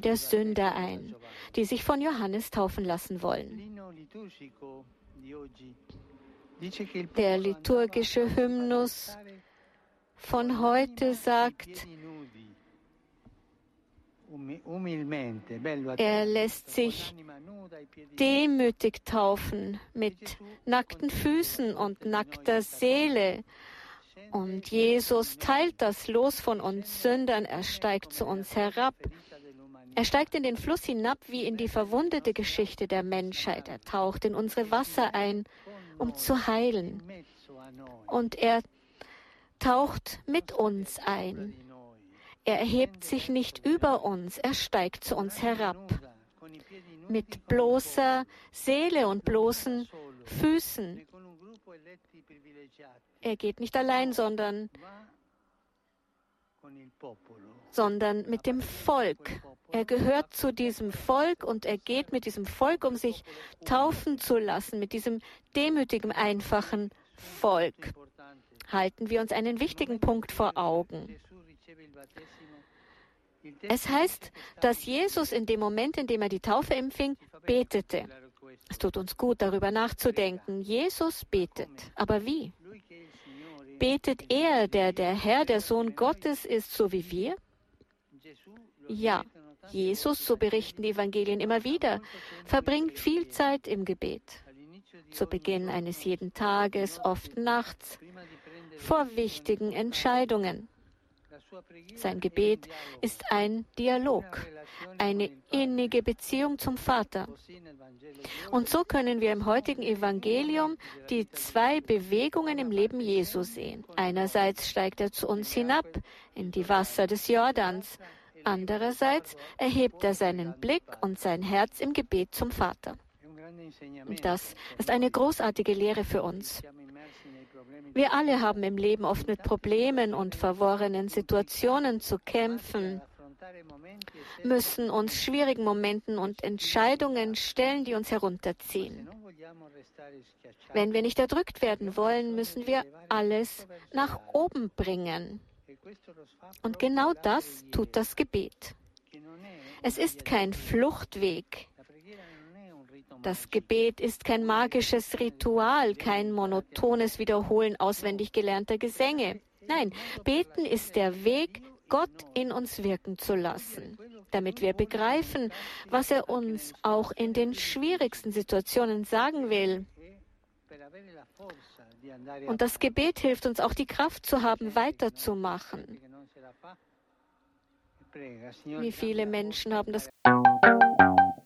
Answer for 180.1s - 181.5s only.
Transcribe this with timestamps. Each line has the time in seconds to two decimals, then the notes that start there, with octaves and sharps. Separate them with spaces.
180.25 B2 F#5
180.45 G5
180.63 G3 A#3 F#5
180.81 G5
180.99 F#2 G5
181.18 G5